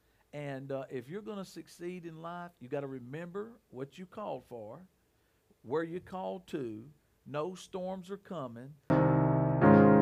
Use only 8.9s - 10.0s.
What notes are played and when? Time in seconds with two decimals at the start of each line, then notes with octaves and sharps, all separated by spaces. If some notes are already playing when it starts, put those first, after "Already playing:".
Already playing: C2 C3 D#3
9.61 G#2 D#3 G#3 C#4 F4